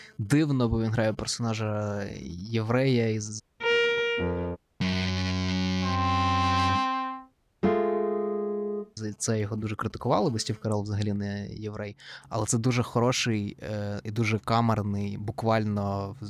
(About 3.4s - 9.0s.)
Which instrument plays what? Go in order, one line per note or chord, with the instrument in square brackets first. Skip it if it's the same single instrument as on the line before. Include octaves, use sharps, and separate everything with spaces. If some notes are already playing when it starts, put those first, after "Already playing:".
[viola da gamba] A#4
F2
[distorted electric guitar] F#2
[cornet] C4
[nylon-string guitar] G#3 A3 F4